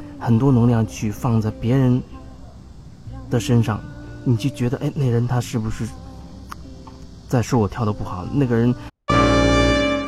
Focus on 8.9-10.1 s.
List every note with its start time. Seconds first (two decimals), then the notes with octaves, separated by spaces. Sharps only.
9.10 A#1 G#2 C#4 D5 D6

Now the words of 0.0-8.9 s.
很多能量去放在别人的身上。你就觉得，哎，那人他是不是在说我跳的不好？那个人